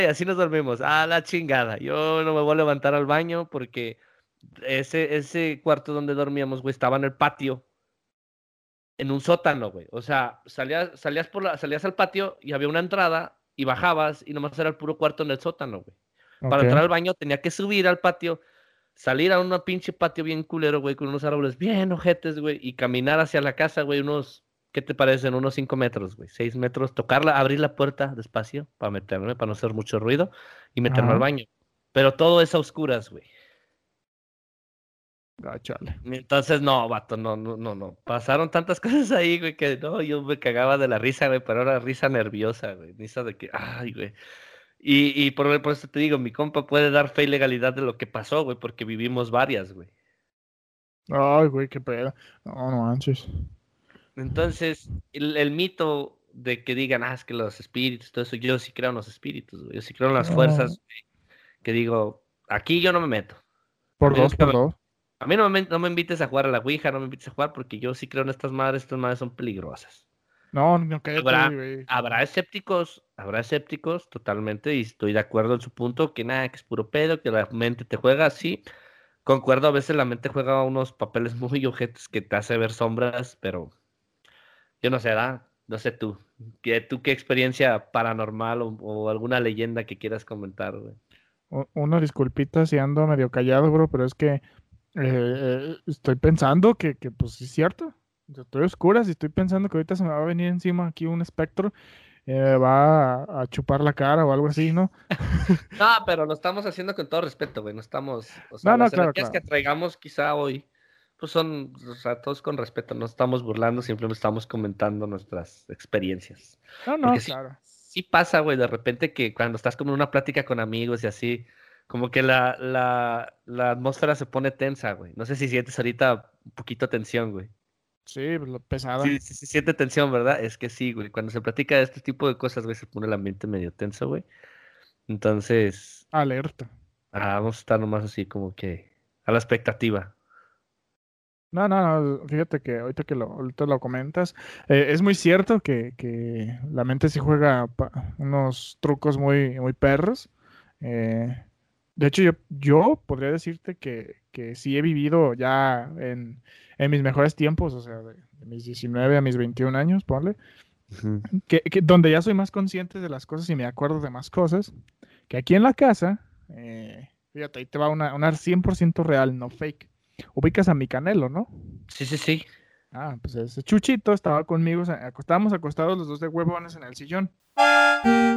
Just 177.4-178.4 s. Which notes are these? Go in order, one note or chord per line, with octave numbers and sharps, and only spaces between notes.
D4 F5 G#5
A#3 G4